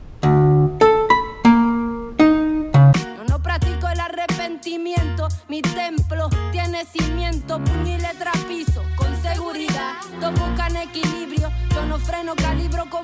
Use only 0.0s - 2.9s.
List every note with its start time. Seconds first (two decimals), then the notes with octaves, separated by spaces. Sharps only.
0.23 D2
0.81 A4
1.10 B5
1.45 A#3
2.20 D#4
2.74 C#3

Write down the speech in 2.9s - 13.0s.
Yo no practico el arrepentimiento. Mi templo tiene cimiento, puño y letra piso. Con seguridad, todos buscan equilibrio. Yo no freno, calibro con